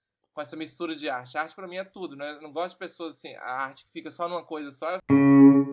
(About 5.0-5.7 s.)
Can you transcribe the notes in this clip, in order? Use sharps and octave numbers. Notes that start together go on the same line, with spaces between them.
C#3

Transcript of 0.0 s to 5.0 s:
com essa mistura de arte. A arte para mim é tudo, né? Eu não gosto de pessoas assim, a arte que fica só numa coisa só, eu